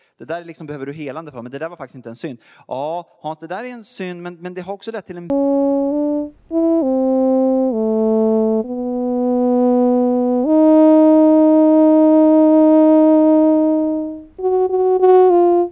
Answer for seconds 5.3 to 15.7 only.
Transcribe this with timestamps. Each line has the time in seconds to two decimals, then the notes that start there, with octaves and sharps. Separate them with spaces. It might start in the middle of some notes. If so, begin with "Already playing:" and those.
Already playing: C#4
5.92 D4
6.52 E4
6.82 C4
7.73 A3
8.64 B3
10.46 D#4
14.39 F#4
14.70 F#4
15.00 F#4
15.30 F4